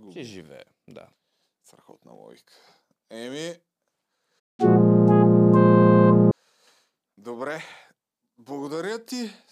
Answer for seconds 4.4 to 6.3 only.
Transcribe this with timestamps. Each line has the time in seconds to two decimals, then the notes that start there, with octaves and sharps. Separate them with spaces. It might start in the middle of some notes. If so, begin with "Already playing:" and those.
4.61 A#2 F3 G#3 F#4
5.08 G#4
5.54 C5